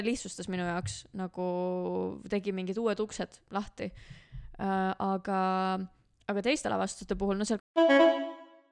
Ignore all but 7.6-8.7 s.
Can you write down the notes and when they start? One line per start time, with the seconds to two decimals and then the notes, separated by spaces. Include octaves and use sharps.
7.77 E4
7.89 C#4
7.99 E4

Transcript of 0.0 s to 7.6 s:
lihtsustas minu jaoks nagu, tegi mingid uued uksed lahti äh,. aga, aga teiste lavastuste puhul, no seal